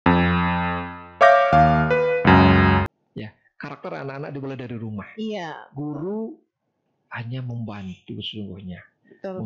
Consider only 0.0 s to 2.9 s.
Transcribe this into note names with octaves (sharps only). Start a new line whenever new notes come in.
F2
C#5 E5 F5 D6 G6 A#6
D#2 F5
B4
C#2 F#2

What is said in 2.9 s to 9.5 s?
Ya, karakter anak-anak dimulai dari rumah. Iya, Guru hanya membantu sesungguhnya, betul betul.